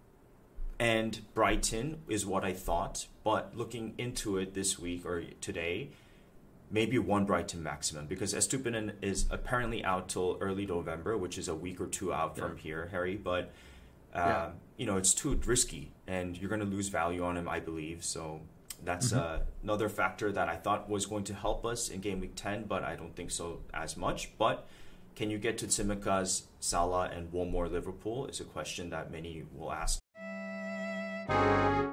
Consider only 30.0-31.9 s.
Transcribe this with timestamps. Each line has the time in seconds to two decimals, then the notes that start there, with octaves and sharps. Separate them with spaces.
30.18 G3 E5
31.29 G1 C4 C#4 D#4 F#4 G#4 A4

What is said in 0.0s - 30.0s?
and Brighton is what I thought, but looking into it this week or today, maybe one Brighton maximum because Estupiñán is apparently out till early November, which is a week or two out from here, Harry. But um, Yeah. you know, it's too risky, and you're going to lose value on him, I believe. So that's uh, another factor that I thought was going to help us in game week ten, but I don't think so as much. But can you get to Tsimikas, Salah, and one more Liverpool? Is a question that many will ask